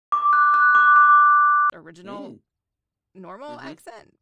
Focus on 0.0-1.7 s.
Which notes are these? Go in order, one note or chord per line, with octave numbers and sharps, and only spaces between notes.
D6
F#6
F#6
D6
D6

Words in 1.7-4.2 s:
original Mm. normal Mhm. accent.